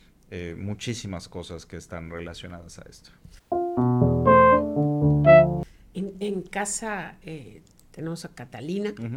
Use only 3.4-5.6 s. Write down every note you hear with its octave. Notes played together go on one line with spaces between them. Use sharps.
F4
B2
E2
A3 C5
D4
D3
D2
F3 E5